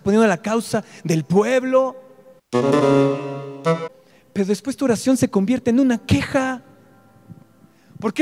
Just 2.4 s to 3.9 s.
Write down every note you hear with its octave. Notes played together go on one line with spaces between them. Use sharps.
B2
C#3
D3
C#3
E3